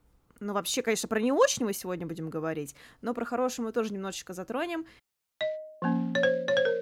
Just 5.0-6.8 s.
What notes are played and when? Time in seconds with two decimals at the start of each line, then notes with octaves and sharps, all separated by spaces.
5.41 D#5
5.82 F3 A#3 C#4
6.15 C#5
6.23 C5
6.48 C#5
6.57 C5
6.65 A#4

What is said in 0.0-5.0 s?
ну, вообще, конечно, про не очень мы сегодня будем говорить, но про хороший мы тоже немножечко затронем.